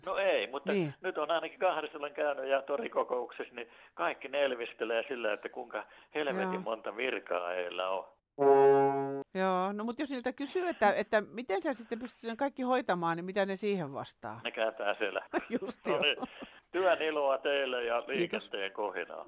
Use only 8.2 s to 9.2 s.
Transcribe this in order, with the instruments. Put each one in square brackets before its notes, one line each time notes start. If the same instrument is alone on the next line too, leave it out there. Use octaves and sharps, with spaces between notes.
[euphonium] C#3